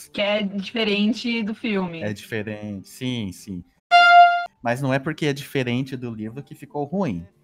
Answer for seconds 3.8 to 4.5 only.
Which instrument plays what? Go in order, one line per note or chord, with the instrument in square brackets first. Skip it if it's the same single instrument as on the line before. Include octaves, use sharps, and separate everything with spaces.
[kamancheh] F5